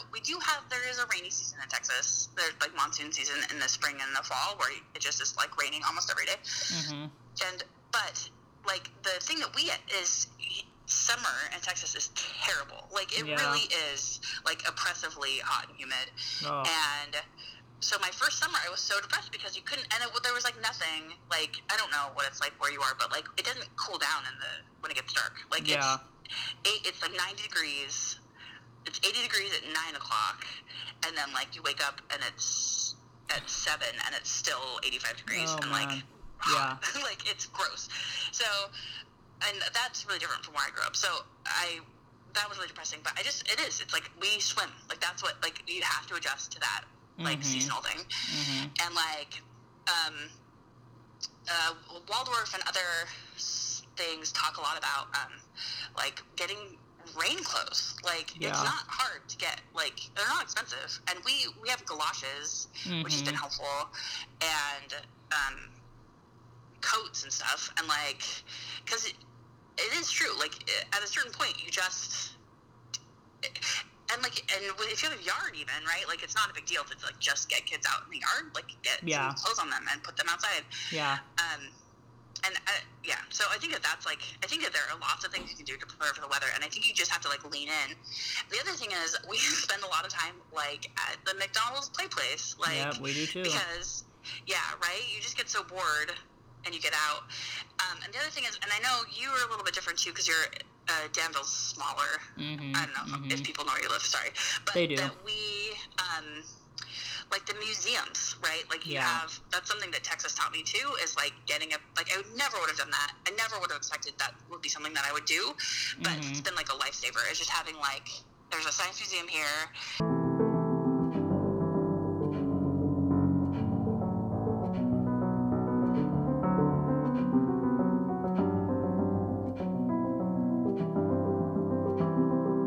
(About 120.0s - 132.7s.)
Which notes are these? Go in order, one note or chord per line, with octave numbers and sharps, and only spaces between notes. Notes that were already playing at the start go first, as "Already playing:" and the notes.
Already playing: E3 A3
C3
C3
A3
E3
C3
C3
E3
G2
G1
G3
E3
G2
G1
G3
D3
F#2
F#1
F#1
D3
F#2
F#1
F#1
F#3
A2
A1
A3
F#3
A2
A1
A3
F#3
B2
B1
B3
F#3
B2
B1
B3
F#3
D3
D2
C4
F#3
D3
D2
C4
B3
F#3
C3
F#4
B3
F#3
C3
F#4
F#3
G2
A1
C4
F#3
G2
A1
C4
C4
F#3
B2
E4
C4
F#3
B2
E4
G3
E3
G2
C4
G3
E3
G2
C4
G3
E3
C3
C4
G3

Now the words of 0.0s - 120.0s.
We do have. There is a rainy season in Texas. There's like monsoon season in the spring and the fall where it just is like raining almost every day. Mhm. And but like the thing that we get is summer in Texas is terrible. Like it Yeah. really is like oppressively hot and humid. Oh. And so my first summer, I was so depressed because you couldn't, and it, there was like nothing. Like I don't know what it's like where you are, but like it doesn't cool down in the when it gets dark. Like Yeah. it's eight, it's like ninety degrees. It's eighty degrees at nine o'clock, and then like you wake up and it's at seven and it's still eighty five degrees, Oh, and man. like Yeah. like it's gross. So, and that's really different from where I grew up. So I that was really depressing. But I just it is. It's like we swim. Like that's what like you have to adjust to that like Mhm. seasonal thing. Mhm. And like um, uh, Waldorf and other things talk a lot about um, like getting rain clothes. Like Yeah. it's not hard to get. Like they're not expensive, and we we have galoshes, which has been Mhm. helpful, and um, coats and stuff, and like because it, it is true. Like at a certain point, you just and like and if you have a yard even right like it's not a big deal to like just get kids out in the yard like get Yeah. some clothes on them and put them outside Yeah. um and uh, yeah so i think that that's like i think that there are lots of things you can do to prepare for the weather and i think you just have to like lean in the other thing is we spend a lot of time like at the mcdonald's play place like yeah, we do too. because yeah right you just get so bored and you get out um, and the other thing is and i know you are a little bit different too because you're uh, danville's smaller Mhm. I don't know mhm. if people know where you live. Sorry, but They do. that we um, like the museums, right? Like you Yeah. have that's something that Texas taught me too. Is like getting a like I would never would have done that. I never would have expected that would be something that I would do, but Mhm. it's been like a lifesaver. It's just having like there's a science museum here,